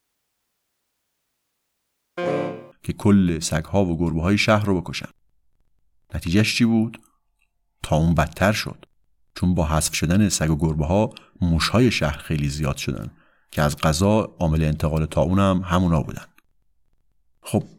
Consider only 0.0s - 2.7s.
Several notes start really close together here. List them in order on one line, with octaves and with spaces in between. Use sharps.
F3 B3 A2 D3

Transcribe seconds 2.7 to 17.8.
که کل سگ ها و گربه های شهر رو بکشن. نتیجهش چی بود؟ تا اون بدتر شد. چون با حذف شدن سگ و گربه ها موش های شهر خیلی زیاد شدن. که از غذا عامل انتقال تا هم همونا بودن. خب